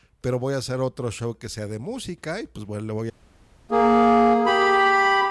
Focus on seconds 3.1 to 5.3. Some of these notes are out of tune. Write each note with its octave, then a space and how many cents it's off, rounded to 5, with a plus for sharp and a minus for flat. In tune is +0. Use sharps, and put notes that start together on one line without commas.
A#3 +0 G#4 +0
G4 +0 B5 +0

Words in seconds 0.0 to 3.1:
pero voy a hacer otro show que sea de música, y pues bueno, le voy